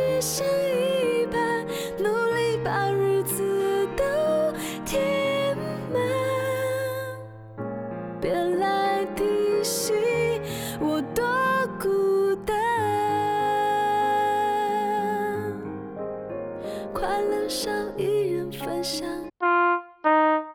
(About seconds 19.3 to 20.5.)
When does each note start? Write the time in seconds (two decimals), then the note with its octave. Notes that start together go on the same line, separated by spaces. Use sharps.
19.42 F4
20.05 D#4